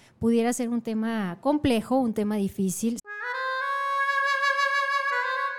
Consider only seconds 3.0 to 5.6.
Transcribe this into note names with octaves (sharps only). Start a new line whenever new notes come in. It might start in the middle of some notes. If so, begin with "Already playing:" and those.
G#4
B4
C5
C#5
B4
C5
C#5